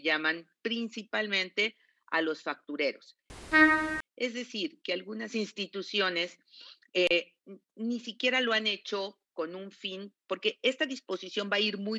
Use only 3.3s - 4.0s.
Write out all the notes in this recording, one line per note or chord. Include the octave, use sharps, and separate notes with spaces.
D#4